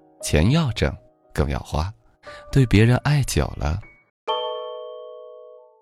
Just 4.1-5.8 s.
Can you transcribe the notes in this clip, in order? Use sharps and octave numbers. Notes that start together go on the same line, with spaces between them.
A4 B4 D#5 A5 C#6 G7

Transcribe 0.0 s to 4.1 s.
钱要挣，更要花。对别人爱久了，